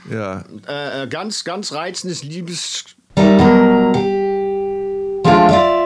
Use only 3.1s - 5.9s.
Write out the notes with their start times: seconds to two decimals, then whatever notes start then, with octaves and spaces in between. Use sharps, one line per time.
3.17 G3 D#4 A#4 E5
3.39 B2 F#3 A#4
3.94 G4
5.24 F3 G#3 A3 D4 F4
5.49 F4 D5 E5